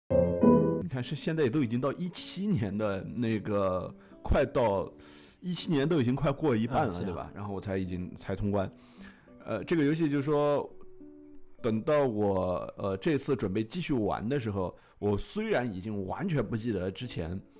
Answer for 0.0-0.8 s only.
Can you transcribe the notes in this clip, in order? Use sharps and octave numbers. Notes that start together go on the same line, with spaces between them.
F2 C5
C3 E3 G#3 B4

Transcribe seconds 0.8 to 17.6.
你看，是现在都已经到一七年的那个快到。一七年都已经快过一半了，对吧？然后我才已经才通关。呃，这个游戏就是说，等到我呃这次准备继续玩的时候，我虽然已经完全不记得之前